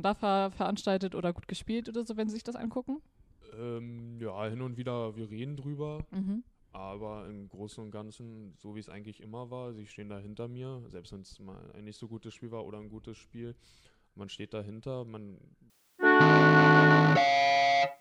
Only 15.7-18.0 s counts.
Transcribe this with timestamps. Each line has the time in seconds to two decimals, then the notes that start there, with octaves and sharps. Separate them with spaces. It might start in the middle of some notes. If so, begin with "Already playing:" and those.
16.02 A3 D4 F#4
16.20 D#3 C4
17.16 C#5 F5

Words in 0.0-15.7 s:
da ver veranstaltet oder gut gespielt oder so, wenn sie sich das angucken? Ähm, ja, hin und wieder, wir reden drüber. Mhm. Aber im Großen und Ganzen, so wie es eigentlich immer war, sie stehen da hinter mir, selbst wenn es mal ein nicht so gutes Spiel war oder ein gutes Spiel, man steht dahinter, man